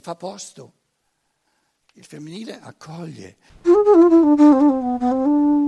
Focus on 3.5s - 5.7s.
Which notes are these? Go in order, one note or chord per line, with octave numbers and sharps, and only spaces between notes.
F4
G#4
G#4
E4
F4
E4
D4
D4
C4
D4
C4
B3
B3
C4
D4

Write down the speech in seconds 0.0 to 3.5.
fa posto. Il femminile accoglie,